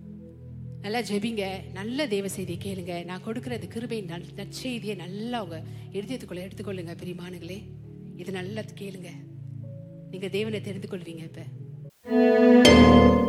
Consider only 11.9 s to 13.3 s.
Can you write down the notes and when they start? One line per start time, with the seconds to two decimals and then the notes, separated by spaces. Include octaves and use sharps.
12.08 A3 B3
12.65 D#1 A#3 D5 C6